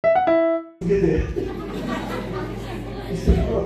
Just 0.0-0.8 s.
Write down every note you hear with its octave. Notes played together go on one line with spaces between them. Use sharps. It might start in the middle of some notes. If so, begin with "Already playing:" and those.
E5
F#5
E4